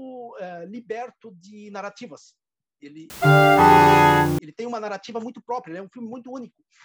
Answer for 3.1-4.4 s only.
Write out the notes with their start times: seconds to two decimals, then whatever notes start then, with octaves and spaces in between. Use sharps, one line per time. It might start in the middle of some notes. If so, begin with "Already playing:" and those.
3.22 D3 G4 F5 E6
3.57 F2 G3 F#4 G#4 B4 A5 C6